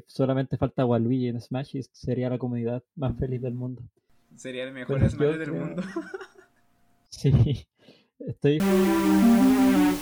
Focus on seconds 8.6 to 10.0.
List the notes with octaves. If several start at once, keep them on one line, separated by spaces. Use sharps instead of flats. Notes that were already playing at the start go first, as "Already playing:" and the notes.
Already playing: G3
F#4
E4
D#4
A#3
C4
G#3
G3 C4
F#3 D4